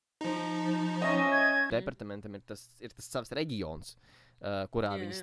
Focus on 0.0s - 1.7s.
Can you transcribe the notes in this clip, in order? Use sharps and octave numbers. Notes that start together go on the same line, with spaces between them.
F3 D#4
C#4 D#5 E5 A#6
G#6